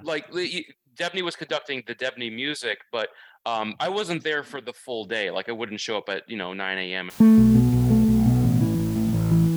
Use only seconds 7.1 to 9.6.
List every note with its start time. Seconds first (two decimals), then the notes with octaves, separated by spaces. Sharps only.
7.20 A3
7.38 B1
7.55 B2
7.73 B1
7.90 A3
8.08 B1
8.26 B2
8.43 A1
8.61 E3
8.78 A1
8.96 A2
9.13 A1
9.31 E3